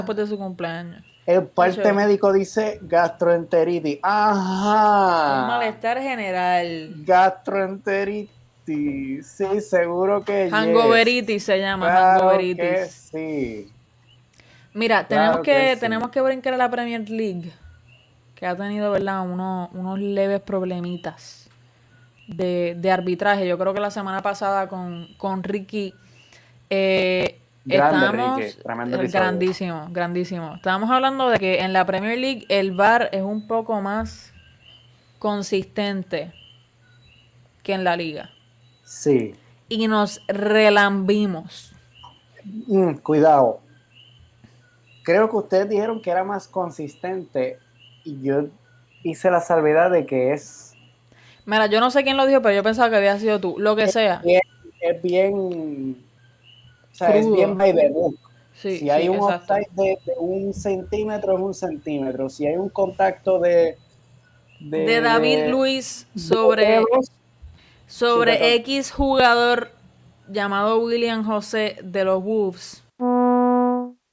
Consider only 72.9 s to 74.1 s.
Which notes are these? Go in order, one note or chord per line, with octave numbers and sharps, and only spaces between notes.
B3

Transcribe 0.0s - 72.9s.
después de su cumpleaños. El parte médico dice gastroenteritis. Ajá. Un malestar general. Gastroenteritis. Sí, seguro que Hangoveritis se llama. hangoveritis. sí. Mira, tenemos que, tenemos que brincar a la Premier League. Que ha tenido, ¿verdad? unos leves problemitas de, de, arbitraje. Yo creo que la semana pasada con, con Ricky. Eh, Estamos, grandísimo, grandísimo. Estábamos hablando de que en la Premier League el VAR es un poco más consistente que en la liga. Sí. Y nos relambimos. Mm, cuidado. Creo que ustedes dijeron que era más consistente y yo hice la salvedad de que es... Mira, yo no sé quién lo dijo, pero yo pensaba que había sido tú. Lo que sea. es bien sea, es bien by the book. si hay un offside de, un centímetro, es un centímetro. Si hay un contacto de de, David Luis sobre, sobre X jugador llamado William José de los Wolves.